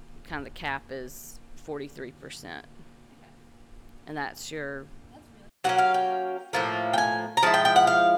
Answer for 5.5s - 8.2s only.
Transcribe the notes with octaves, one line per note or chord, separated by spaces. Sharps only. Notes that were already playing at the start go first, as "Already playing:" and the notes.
F#3 A#3 C#4 F#5
F5
G5
A2 F3 A#3
G5
G#5
A#5
F3 G#3 E4 A5
G5
G5
F#5
F5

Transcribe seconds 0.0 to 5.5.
kind of the cap is forty three percent, and that's your That's really generous.